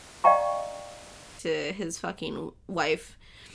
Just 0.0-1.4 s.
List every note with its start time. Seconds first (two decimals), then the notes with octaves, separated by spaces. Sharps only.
0.24 D5 D#5 F5 G5 A#5 C#6